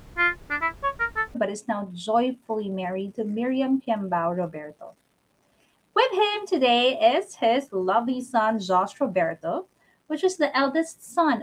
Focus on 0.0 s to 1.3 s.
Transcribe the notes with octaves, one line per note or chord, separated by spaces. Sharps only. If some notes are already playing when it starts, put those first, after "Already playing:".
F4
D4
E4
C#5
A#4
A4